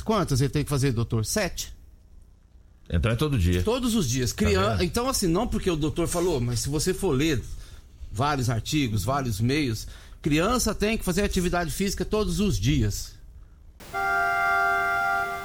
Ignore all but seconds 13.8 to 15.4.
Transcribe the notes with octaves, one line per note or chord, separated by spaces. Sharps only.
G4 F5